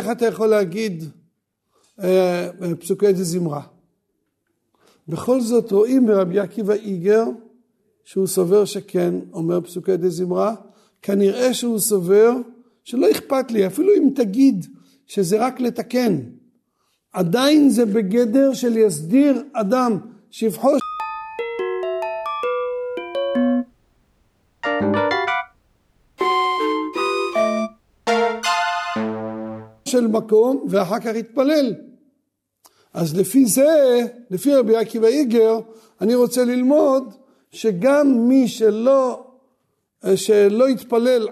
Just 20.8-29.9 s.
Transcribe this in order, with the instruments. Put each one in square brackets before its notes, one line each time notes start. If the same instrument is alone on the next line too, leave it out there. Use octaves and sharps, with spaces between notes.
[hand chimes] D#6
A5
A#4
F#4
E5
A5
D6
B4
F4
C#5
B3
[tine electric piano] D4 A#4 D5 F5 A#5
G#2 G3 D4
D4 A#4 B4 D5
F#4 G4 F5 B5 A6 C7
F5 F#5 B5 D6
[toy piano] F#4 [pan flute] F#5 [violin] C6
[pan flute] D#4 [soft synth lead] A4
[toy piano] F4 C6 [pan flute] G4 [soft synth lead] B4 [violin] D#6
[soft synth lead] A3 [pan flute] D#5 [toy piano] E5 [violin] D6
[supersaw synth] A3 A#4 F5
F5 A5 C6 D#6 F#6
A2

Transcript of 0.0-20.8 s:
איך אתה יכול להגיד אה, אה פסוקי דזמרה? בכל זאת רואים ברבי עקיבא איגר שהוא סובר שכן אומר פסוקי דזמרה, כנראה שהוא סובר שלא אכפת לי, אפילו אם תגיד שזה רק לתקן, עדיין זה בגדר של יסדיר אדם שבחו